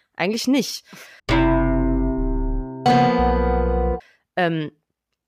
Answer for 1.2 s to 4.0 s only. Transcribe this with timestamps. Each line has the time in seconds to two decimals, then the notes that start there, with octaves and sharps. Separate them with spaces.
1.29 F#1 C3 E4
2.17 D1
2.86 C#3 F3 A#3 B3 F#5
3.18 B1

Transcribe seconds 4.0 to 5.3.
Ähm,